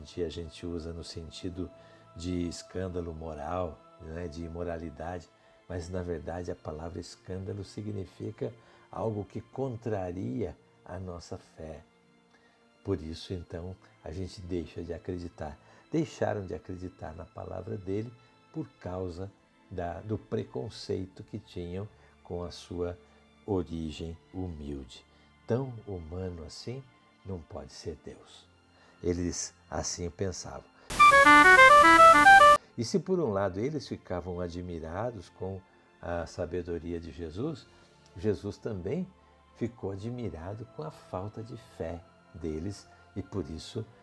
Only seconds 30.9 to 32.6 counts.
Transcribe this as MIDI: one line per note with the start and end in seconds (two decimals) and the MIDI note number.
31.00 31.11 86
31.12 31.24 73
31.25 31.42 62
31.44 31.53 66
31.58 31.65 72
31.70 31.83 74
31.84 31.96 64
31.98 32.13 76
32.14 32.24 62
32.25 32.38 79
32.40 32.53 74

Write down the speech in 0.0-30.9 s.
dia a gente usa no sentido de escândalo moral, né, de imoralidade, mas na verdade a palavra escândalo significa algo que contraria a nossa fé, por isso, então, a gente deixa de acreditar. Deixaram de acreditar na palavra dele por causa da, do preconceito que tinham com a sua origem humilde. Tão humano assim não pode ser Deus. Eles assim pensavam.